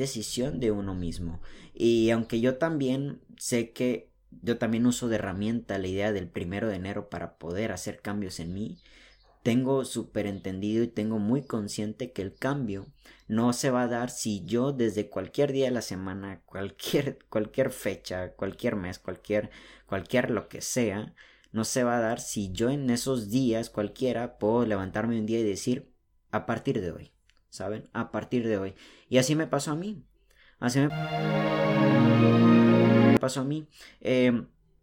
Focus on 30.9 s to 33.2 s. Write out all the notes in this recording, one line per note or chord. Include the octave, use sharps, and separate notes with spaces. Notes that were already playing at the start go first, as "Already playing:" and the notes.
Already playing: D#3 F5
D#3 G#3 D#4 C#5
C#3 G#3 D#4
A#2 A#3 D#4 F4 D#5
F3 A#3 D#4
A#2 G#3 C#4 F4 C#5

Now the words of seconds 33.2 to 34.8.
pasó a mí. Eh,